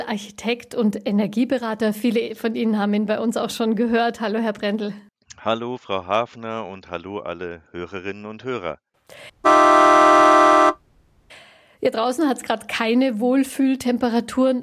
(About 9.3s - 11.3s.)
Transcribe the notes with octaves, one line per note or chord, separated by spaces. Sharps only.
D#4 F4 G4 E5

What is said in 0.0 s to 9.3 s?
Architekt und Energieberater. Viele von Ihnen haben ihn bei uns auch schon gehört. Hallo, Herr Brendel. Hallo, Frau Hafner und hallo alle Hörerinnen und Hörer.